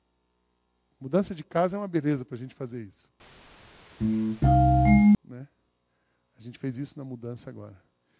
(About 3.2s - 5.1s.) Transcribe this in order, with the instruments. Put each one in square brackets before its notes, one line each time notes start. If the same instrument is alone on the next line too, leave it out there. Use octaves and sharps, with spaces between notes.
[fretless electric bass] A2
[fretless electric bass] C2 [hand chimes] D#4 F5
[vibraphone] G#3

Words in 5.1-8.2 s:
Né? A gente fez isso na mudança agora.